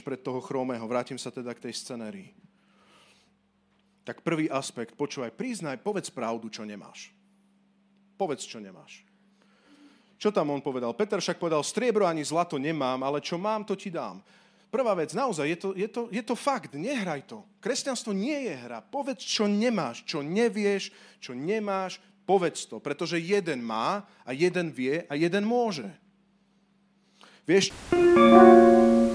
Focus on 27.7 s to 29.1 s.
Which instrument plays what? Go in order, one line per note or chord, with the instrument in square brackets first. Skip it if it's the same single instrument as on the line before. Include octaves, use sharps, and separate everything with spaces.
[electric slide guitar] F4
[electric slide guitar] A#3 C#5 [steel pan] D6
[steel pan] F4 F#4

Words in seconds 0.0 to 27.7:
pred toho chromého, vrátim sa teda k tej scenérii, tak prvý aspekt, počúvaj, priznaj, povedz pravdu, čo nemáš. Povedz, čo nemáš. Čo tam on povedal? Peter však povedal, striebro ani zlato nemám, ale čo mám, to ti dám. Prvá vec, naozaj, je to, je, to, je to fakt, nehraj to. Kresťanstvo nie je hra. Povedz, čo nemáš, čo nevieš, čo nemáš, povedz to, pretože jeden má a jeden vie a jeden môže. Vieš